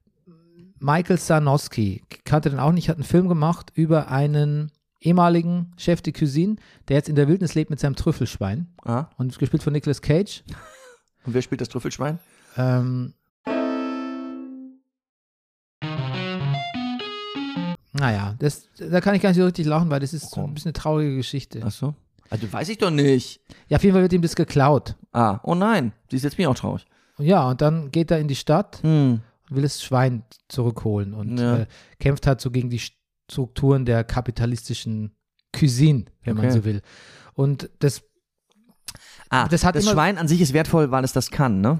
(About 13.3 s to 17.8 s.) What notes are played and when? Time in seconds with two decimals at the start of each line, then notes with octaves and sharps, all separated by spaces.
13.47 A3 C4 C#4 D#4 E4 A4
15.83 D#3
15.98 C3
16.14 F#3
16.40 C#3
16.54 F5
16.75 B3
17.01 G#4
17.36 C#4
17.56 F3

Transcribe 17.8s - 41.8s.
naja, das, da kann ich gar nicht so richtig lachen, weil das ist so Oh. ein bisschen eine traurige Geschichte. Ach so. Also, weiß ich doch nicht. Ja, auf jeden Fall wird ihm das geklaut. Ah, oh nein. Siehst jetzt bin ich auch traurig. Ja, und dann geht er in die Stadt Hm. und will das Schwein zurückholen und Ja. äh, kämpft halt so gegen die Strukturen der kapitalistischen Cuisine, wenn man Okay. so will. Und das Ah, Das hat immer- Schwein an sich ist wertvoll, weil es das kann, ne?